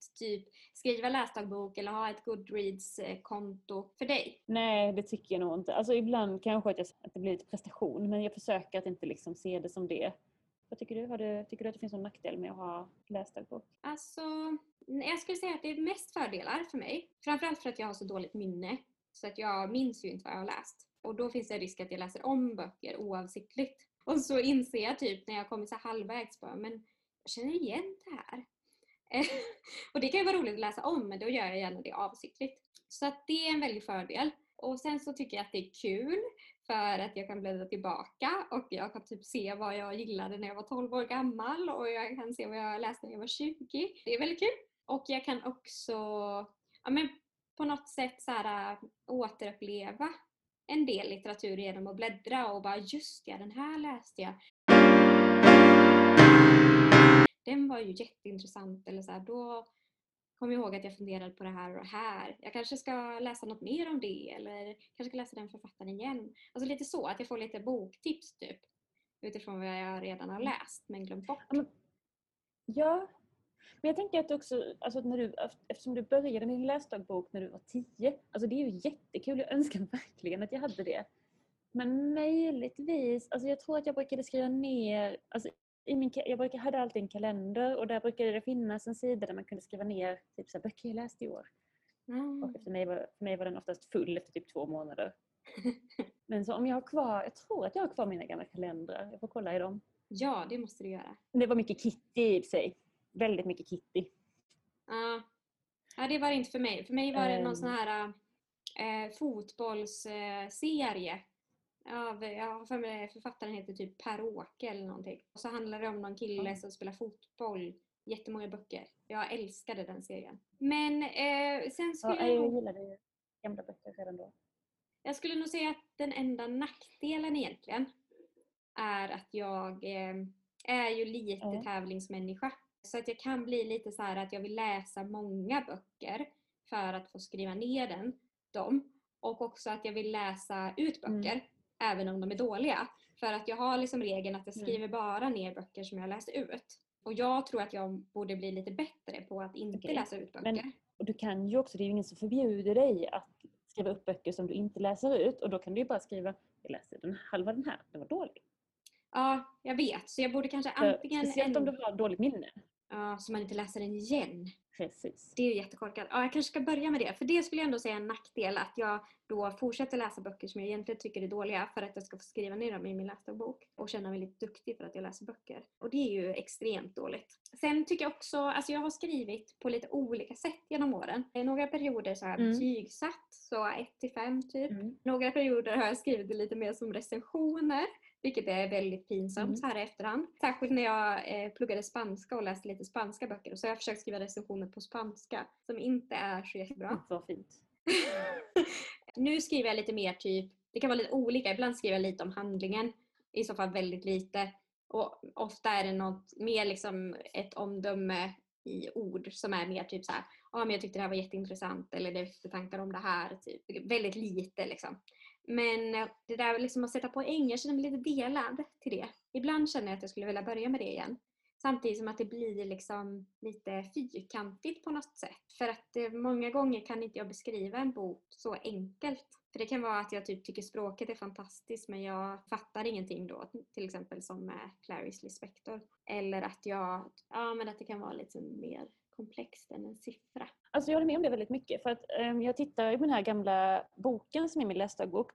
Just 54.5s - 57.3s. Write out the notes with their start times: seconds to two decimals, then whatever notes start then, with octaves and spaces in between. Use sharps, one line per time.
54.68 G2 G3 A#3 C#4 F4
55.43 G2 G3 A#3 C#4 F4
56.17 C#2 C3 D#3
56.92 C#2 C3 D#3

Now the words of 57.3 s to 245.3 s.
Den var ju jätteintressant. Eller så här, då kom jag ihåg att jag funderade på det här och det här. Jag kanske ska läsa något mer om det eller kanske ska läsa den författaren igen. Alltså lite så, att jag får lite boktips typ. Utifrån vad jag redan har läst men glömt bort. Ja, men jag tänker att också, alltså när du, eftersom du började med din läsdagbok när du var tio, alltså det är ju jättekul, jag önskar verkligen att jag hade det. Men möjligtvis, alltså jag tror att jag brukade skriva ner, alltså i min, jag brukade, hade alltid en kalender och där brukade det finnas en sida där man kunde skriva ner typ så böcker jag läste i år. Mm. Och efter mig var, för mig var den oftast full efter typ två månader. Men så om jag har kvar, jag tror att jag har kvar mina gamla kalendrar. Jag får kolla i dem. Ja, det måste du göra. Det var mycket Kitty i sig. Väldigt mycket Kitty. Ja. ja, det var det inte för mig. För mig var det um. någon sån här äh, fotbollsserie av, jag har för mig författaren heter typ Per-Åke eller någonting. Och så handlar det om någon kille som spelar fotboll. Jättemånga böcker. Jag älskade den serien. Men eh, sen skulle ja, jag... gillade gamla böcker redan då. Jag skulle nog säga att den enda nackdelen egentligen är att jag eh, är ju lite mm. tävlingsmänniska. Så att jag kan bli lite så att jag vill läsa många böcker för att få skriva ner den, dem. Och också att jag vill läsa ut böcker. Mm även om de är dåliga. För att jag har liksom regeln att jag mm. skriver bara ner böcker som jag läst ut. Och jag tror att jag borde bli lite bättre på att inte okay. läsa ut böcker. Men, och du kan ju också, det är ju ingen som förbjuder dig att skriva upp böcker som du inte läser ut och då kan du ju bara skriva, jag läser den halva den här, den var dålig. Ja, jag vet. Så jag borde kanske antingen... Speciellt om du har dåligt minne. Ja, så man inte läser den igen. Precis. Det är ju jättekorkat. Ja, jag kanske ska börja med det. För det skulle jag ändå säga är en nackdel. Att jag då fortsätter läsa böcker som jag egentligen tycker är dåliga för att jag ska få skriva ner dem i min läsdagbok. Och känna mig lite duktig för att jag läser böcker. Och det är ju extremt dåligt. Sen tycker jag också, alltså jag har skrivit på lite olika sätt genom åren. I några perioder så har jag mm. betygsatt, så 1 till 5 typ. Mm. Några perioder har jag skrivit lite mer som recensioner. Vilket är väldigt pinsamt mm. så här i efterhand. Särskilt när jag eh, pluggade spanska och läste lite spanska böcker. Och så har jag försökt skriva recensioner på spanska som inte är så jättebra. Så fint. nu skriver jag lite mer typ, det kan vara lite olika. Ibland skriver jag lite om handlingen. I så fall väldigt lite. Och ofta är det något mer liksom ett omdöme i ord som är mer typ så ja ah, men jag tyckte det här var jätteintressant eller det är tankar om det här. Typ. Väldigt lite liksom. Men eh, det där liksom att sätta poäng, jag känner mig lite delad till det. Ibland känner jag att jag skulle vilja börja med det igen. Samtidigt som att det blir liksom lite fyrkantigt på något sätt. För att eh, många gånger kan inte jag beskriva en bok så enkelt. För det kan vara att jag typ tycker språket är fantastiskt men jag fattar ingenting då. Till exempel som med Clarice Lispector. Eller att jag, ja men att det kan vara lite mer komplext än en siffra. Alltså jag håller med om det väldigt mycket. För att um, jag tittar på den här gamla boken som är min läsdagbok.